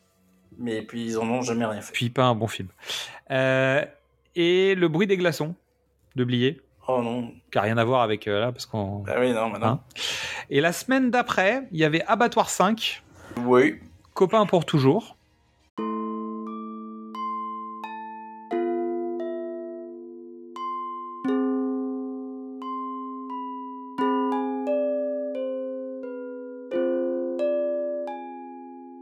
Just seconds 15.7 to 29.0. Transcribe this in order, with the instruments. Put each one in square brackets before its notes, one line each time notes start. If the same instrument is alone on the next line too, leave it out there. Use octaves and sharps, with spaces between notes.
[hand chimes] A3 E4 A4 C6
D6
C6
A5
B3 F4 A4 F5
E5
C6
C4 G#4
C6
B5
C4 G#4 B5
G#5
D5
C5
B4
C4 F4 G#4 C5
D5
G#5